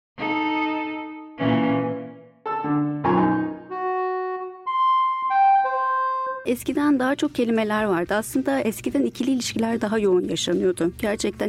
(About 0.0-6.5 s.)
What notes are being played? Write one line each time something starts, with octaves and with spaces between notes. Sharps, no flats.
D#4 A4
A#2 E3 C#4
A4 A5 E6
D3
B1 F#2 F3 G#5 A#5 C#6
D#4
F#4
C6
G5
C5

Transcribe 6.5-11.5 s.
Eskiden daha çok kelimeler vardı. Aslında eskiden ikili ilişkiler daha yoğun yaşanıyordu. Gerçekten